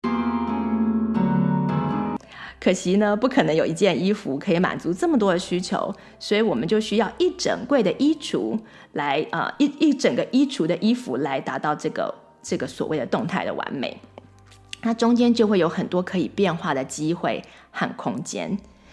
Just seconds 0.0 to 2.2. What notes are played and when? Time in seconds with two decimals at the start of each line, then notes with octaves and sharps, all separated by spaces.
0.04 E2 A#3 B3 F4 G4 C6
0.47 A3 C#4
1.14 D3 F#3 B3 A#5
1.68 E2 G#2 D#3 E3
1.89 G#3 D4 D#4